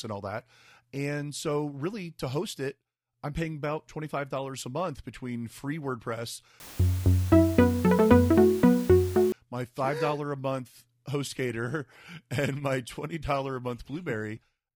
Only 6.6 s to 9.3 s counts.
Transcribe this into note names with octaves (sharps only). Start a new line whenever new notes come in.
F#2
F#2
F#2 E4 E5
F#2 B3 B4
F#3 A4
B4
A3 A4
F#2 B3 B4
E4
A3 F#4
F#3 B3 B4
F#2 F#4
A3 F#4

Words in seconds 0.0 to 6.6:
and all that. And so, really, to host it, I'm paying about twenty five dollars a month between free WordPress,